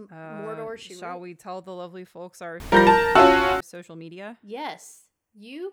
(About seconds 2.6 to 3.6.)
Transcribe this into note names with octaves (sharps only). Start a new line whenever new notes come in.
F3 G3 A#4 G6 A#6
A#4 A5
C#4 F4 F#4 A5 E6 F#6